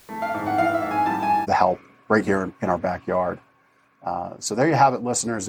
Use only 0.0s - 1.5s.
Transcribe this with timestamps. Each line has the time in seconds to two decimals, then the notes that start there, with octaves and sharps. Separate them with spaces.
0.09 A3
0.22 F5
0.34 G#2
0.46 F#5
0.58 E3 F5
0.74 E5
0.82 G#2
0.91 G#5
1.06 G3 A5
1.23 G#5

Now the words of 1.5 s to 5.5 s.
the help right here in, in our backyard. Uh, so there you have it, listeners.